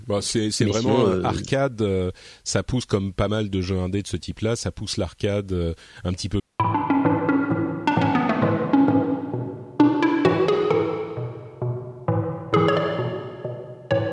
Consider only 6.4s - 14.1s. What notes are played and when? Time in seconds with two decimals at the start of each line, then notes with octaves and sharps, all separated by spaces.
6.60 A2 E3 E4
6.74 D4
6.90 C#4
7.05 A2 E3 D4
7.29 C#4
7.50 A2 E3
7.87 D4
7.97 A2 E3 C#4
8.15 B3
8.29 A3
8.42 A2 E3 G#3
8.73 C#4
8.88 A2 E3 C#4
9.33 B2
9.79 B2 D4
10.02 E4
10.25 A2 E3 F#4
10.48 G#4
10.70 A2 E3 A4
11.17 B2
11.62 B2
12.08 A2 E3
12.53 A2 G#4
12.56 E3
12.68 C#5
12.77 D5
12.99 B2
13.45 B2
13.91 A2 E3 C#5